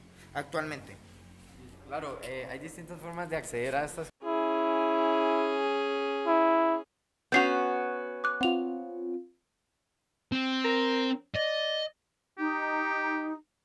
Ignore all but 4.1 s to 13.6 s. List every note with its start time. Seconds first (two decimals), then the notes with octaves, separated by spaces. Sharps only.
4.25 C#4 E4 G#4
6.27 E4
7.32 B3 C#4 F#4 G6 C7 F7
8.24 D6 F#6
8.41 C4 F4 F#5 F7
10.32 C4
10.64 A#4
11.36 D5 D#5
12.38 D#4 G4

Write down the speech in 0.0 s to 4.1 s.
actualmente? Claro, eh, hay distintas formas de acceder a estas